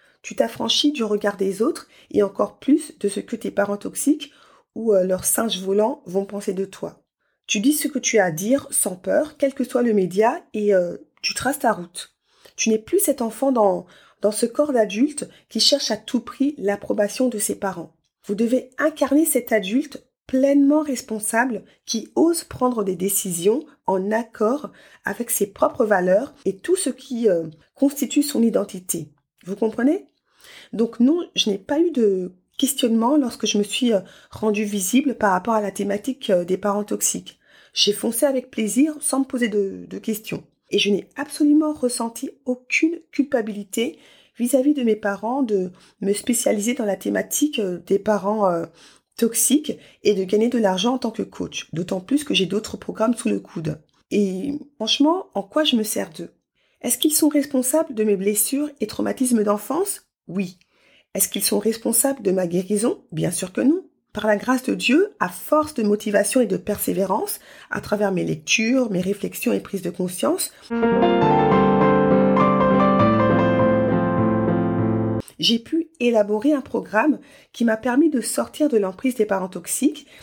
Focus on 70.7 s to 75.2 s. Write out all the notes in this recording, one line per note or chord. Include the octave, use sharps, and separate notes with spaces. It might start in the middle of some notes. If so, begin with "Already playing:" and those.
Already playing: A#3 A#4
A#3 A#4
G3 C4
F4 F5
D3 A5
G5
A4 A5
G3 C4 C5 C6
D3 C5 C6
G3 C4
C6
D3 D5 D6
C5 C6
G3 C4
D5 D6
A2 D5 D6
C5 C6
F3 C4
C5 C6
A2 C5 C6
F3 C4
A2
F3 C4
A2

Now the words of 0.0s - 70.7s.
tu t'affranchis du regard des autres et encore plus de ce que tes parents toxiques ou euh, leurs singes volants vont penser de toi. Tu dis ce que tu as à dire sans peur, quel que soit le média, et euh, tu traces ta route. Tu n'es plus cet enfant dans, dans ce corps d'adulte qui cherche à tout prix l'approbation de ses parents. Vous devez incarner cet adulte pleinement responsable qui ose prendre des décisions en accord avec ses propres valeurs et tout ce qui euh, constitue son identité. Vous comprenez? Donc non, je n'ai pas eu de questionnement lorsque je me suis euh, rendue visible par rapport à la thématique euh, des parents toxiques. J'ai foncé avec plaisir sans me poser de, questions. Et je n'ai absolument ressenti aucune culpabilité vis-à-vis de mes parents de me spécialiser dans la thématique euh, des parents toxiques et de gagner de l'argent en tant que coach. D'autant plus que j'ai d'autres programmes sous le coude. Et franchement, en quoi je me sers d'eux? Est-ce qu'ils sont responsables de mes blessures et traumatismes d'enfance? Oui. Est-ce qu'ils sont responsables de ma guérison? Bien sûr que non. Par la grâce de Dieu, à force de motivation et de persévérance, à travers mes lectures, mes réflexions et prises de conscience,